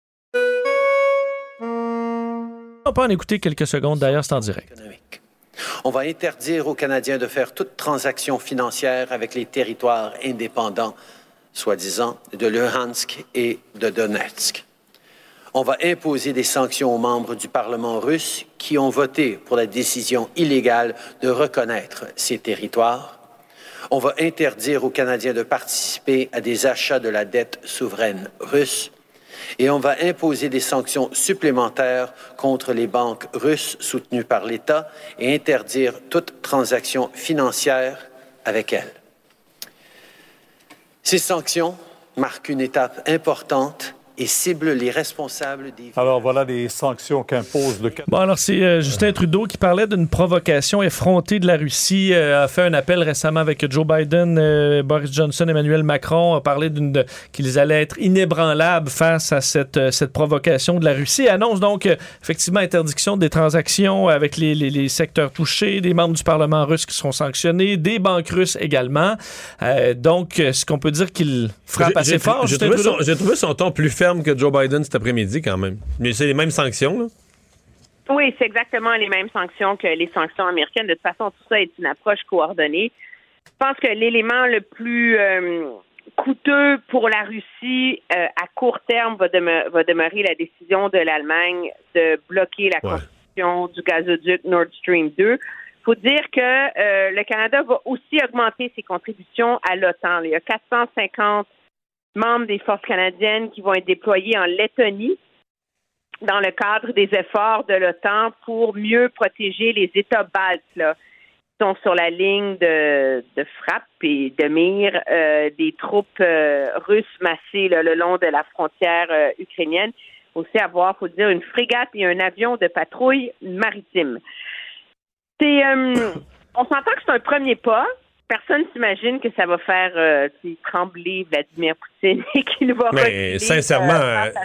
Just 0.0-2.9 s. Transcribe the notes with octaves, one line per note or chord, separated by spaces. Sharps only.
B4
C#5
A#3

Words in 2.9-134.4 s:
On peut en écouter quelques secondes, d'ailleurs, c'est en direct. économique. On va interdire aux Canadiens de faire toute transaction financière avec les territoires indépendants, soi-disant, de Luhansk et de Donetsk. On va imposer des sanctions aux membres du Parlement russe qui ont voté pour la décision illégale de reconnaître ces territoires. On va interdire aux Canadiens de participer à des achats de la dette souveraine russe. Et on va imposer des sanctions supplémentaires contre les banques russes soutenues par l'État et interdire toute transaction financière avec elles. Ces sanctions marquent une étape importante et ciblent les responsables des... Alors voilà les sanctions qu'impose le Canada. Bon, alors c'est euh, Justin Trudeau qui parlait d'une provocation effrontée de la Russie, euh, a fait un appel récemment avec Joe Biden, euh, Boris Johnson, Emmanuel Macron, a parlé d'une qu'ils allaient être inébranlables face à cette, euh, cette provocation de la Russie. Annonce donc euh, effectivement interdiction des transactions avec les, les- les secteurs touchés, des membres du Parlement russe qui seront sanctionnés, des banques russes également. Euh, donc, est-ce qu'on peut dire qu'il frappe assez fort, J'ai Justin trouvé, Trudeau? son- j'ai trouvé son ton plus ferme que Joe Biden cet après-midi, quand même. Mais c'est les mêmes sanctions, là. Oui, c'est exactement les mêmes sanctions que les sanctions américaines. De toute façon, tout ça est une approche coordonnée. Je pense que l'élément le plus euh, coûteux pour la Russie euh, à court terme va, deme- va demeurer la décision de l'Allemagne de bloquer la Ouais. construction du gazoduc Nord Stream 2. Il faut dire que euh, le Canada va aussi augmenter ses contributions à l'OTAN. Il y a 450 membres des forces canadiennes qui vont être déployés en Lettonie dans le cadre des efforts de l'OTAN pour mieux protéger les États baltes là, qui sont sur la ligne de, de frappe et de mire euh, des troupes euh, russes massées là, le long de la frontière euh, ukrainienne. Aussi avoir, faut dire, une frégate et un avion de patrouille maritime. C'est, euh, on s'entend que c'est un premier pas. Personne s'imagine que ça va faire euh, trembler Vladimir Poutine et qu'il va Mais reculer, sincèrement, euh,